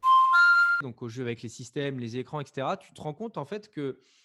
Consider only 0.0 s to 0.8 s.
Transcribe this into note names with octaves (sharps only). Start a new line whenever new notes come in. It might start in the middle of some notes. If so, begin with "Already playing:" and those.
C6
F6